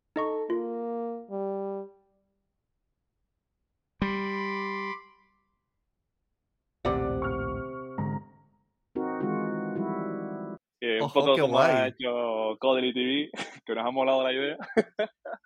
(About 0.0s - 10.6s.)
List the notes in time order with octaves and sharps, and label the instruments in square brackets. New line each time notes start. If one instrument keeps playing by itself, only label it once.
[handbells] D#4 D#5 C#6 [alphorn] A4
[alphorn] A#3 [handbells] F4
[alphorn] G3
[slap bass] G3 [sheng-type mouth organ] B5 C6 D6
[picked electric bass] A#1 D#2 A2 [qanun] C3 F#5 [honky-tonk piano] D5 D6
[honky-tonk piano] C#6 F6
[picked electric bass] G#2 D3 G#3 [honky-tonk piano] A#5
[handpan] C4 D#4 F#4 A#4
D#3 E3 G#3 D#4 F4 F#4
F3 G3 E4 F#4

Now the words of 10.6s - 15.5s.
Eh, un poco como guay. ha hecho Codely TV, que nos ha molado la idea.